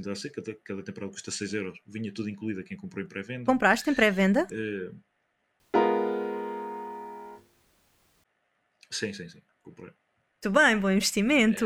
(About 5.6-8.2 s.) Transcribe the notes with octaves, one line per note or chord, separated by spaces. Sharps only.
G#3 B3 F4 A#4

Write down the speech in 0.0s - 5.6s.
DLC, cada, cada temporada custa 6 euros, vinha tudo incluído quem comprou em pré-venda. Compraste em pré-venda? Uh,